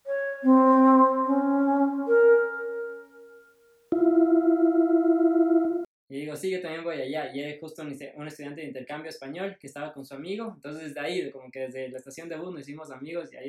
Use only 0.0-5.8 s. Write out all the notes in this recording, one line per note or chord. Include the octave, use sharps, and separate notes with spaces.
C#5
C4
C#4
A#4
E4 F4